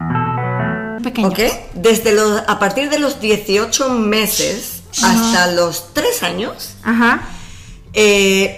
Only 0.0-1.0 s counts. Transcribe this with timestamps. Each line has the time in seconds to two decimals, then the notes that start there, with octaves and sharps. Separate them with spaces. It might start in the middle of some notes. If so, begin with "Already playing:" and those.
Already playing: E2
0.10 B2 A4
0.26 B2
0.37 B3
0.43 F#3
0.59 E2 A3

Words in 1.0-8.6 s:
pequeño. Ok. Desde los, a partir de los 18 meses hasta los 3 años, eh,